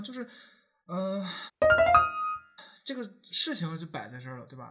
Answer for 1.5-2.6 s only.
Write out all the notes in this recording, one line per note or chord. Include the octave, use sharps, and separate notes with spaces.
D#5
F6
E5
F5
D#6